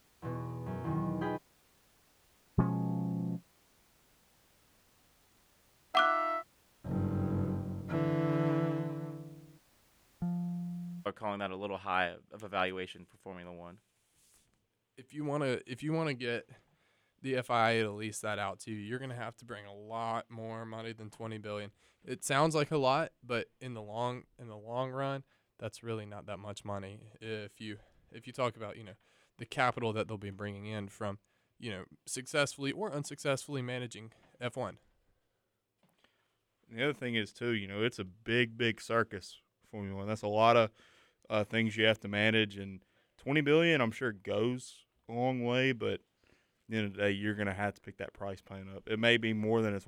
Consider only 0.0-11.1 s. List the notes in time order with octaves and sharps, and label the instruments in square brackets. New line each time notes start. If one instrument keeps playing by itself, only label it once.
[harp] E2 B2
F#2
E2 D#3
F4 G#4 D#5 G5 B5
[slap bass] B2 F3 G#3 C#4
[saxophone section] D#4 F4 E5 [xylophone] F#5 D6 F#6
[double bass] F#1 G2
D3 E3
[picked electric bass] F3